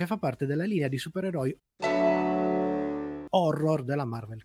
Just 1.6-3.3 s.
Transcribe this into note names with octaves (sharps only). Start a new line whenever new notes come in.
D2 F#3 B3 E5 A5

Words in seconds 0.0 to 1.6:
fa parte della linea di supereroi